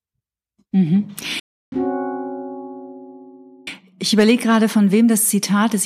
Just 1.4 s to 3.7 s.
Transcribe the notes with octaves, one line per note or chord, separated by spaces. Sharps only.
C4 C#4 F#4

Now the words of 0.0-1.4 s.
Mhm.